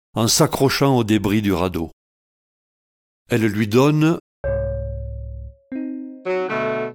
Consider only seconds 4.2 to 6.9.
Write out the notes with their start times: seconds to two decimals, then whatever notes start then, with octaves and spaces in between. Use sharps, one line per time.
4.44 C2 G#2 C#5
5.72 C4 D#4
6.26 F#3
6.48 B2 D3 A3 F#6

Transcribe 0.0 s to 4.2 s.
en s'accrochant aux débris du radeau. Elle lui donne